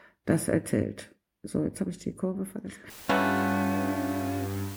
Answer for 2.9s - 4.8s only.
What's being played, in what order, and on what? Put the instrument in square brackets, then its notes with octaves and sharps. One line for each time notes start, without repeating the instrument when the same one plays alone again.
[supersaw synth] G2 [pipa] E3 F#3 A3 [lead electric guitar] C#4 [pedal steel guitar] F4 E5 F#5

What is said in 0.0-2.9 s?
das erzählt. So, jetzt habe ich die Kurve vergessen.